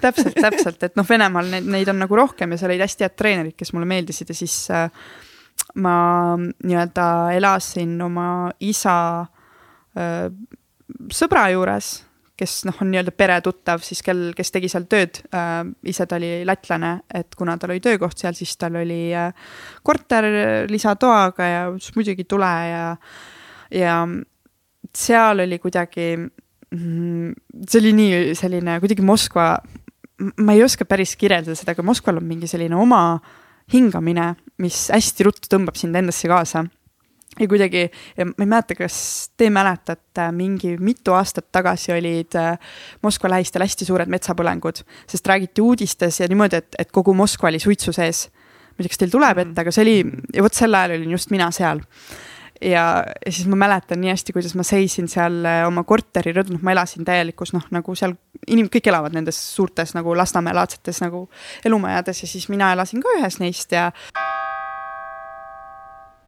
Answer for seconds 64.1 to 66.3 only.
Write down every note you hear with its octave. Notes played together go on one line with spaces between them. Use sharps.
E5 G5 C#6 D#6 G6 G#6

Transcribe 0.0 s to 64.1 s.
täpselt, täpselt, et noh, Venemaal neid, neid on nagu rohkem ja seal olid hästi head treenerid, kes mulle meeldisid ja siis äh, ma nii-öelda elasin oma isa äh, sõbra juures, kes noh, on nii-öelda peretuttav siis, kel, kes tegi seal tööd äh,. ise ta oli lätlane, et kuna tal oli töökoht seal, siis tal oli äh, korter lisatoaga ja muidugi tule ja, ja seal oli kuidagi, see oli nii selline kuidagi Moskva, ma ei oska päris kirjeldada seda, aga Moskval on mingi selline oma hingamine, mis hästi ruttu tõmbab sind endasse kaasa. ja kuidagi, ma ei mäleta, kas te mäletate, mingi mitu aastat tagasi olid äh, Moskva lähistel hästi suured metsapõlengud, sest räägiti uudistes ja niimoodi, et, et kogu Moskva oli suitsu sees. ma ei tea, kas teil tuleb ette, aga see oli, ja vot sel ajal olin just mina seal ja, siis ma mäletan nii hästi, kuidas ma seisin seal äh, oma korteri rõdul, ma elasin täielikus noh, nagu seal inim-, kõik elavad nendes suurtes nagu Lasnamäe-laadsetes nagu elumajades ja siis mina elasin ka ühes neist ja